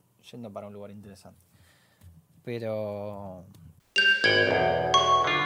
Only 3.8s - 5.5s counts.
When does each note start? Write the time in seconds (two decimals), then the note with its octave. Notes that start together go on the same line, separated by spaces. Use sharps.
3.96 G6 F7
4.24 G#1 F#5 G5 G#6
4.47 B1 E2
4.94 C#6
5.24 D3 F4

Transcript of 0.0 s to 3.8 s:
yendo para un lugar interesante. Pero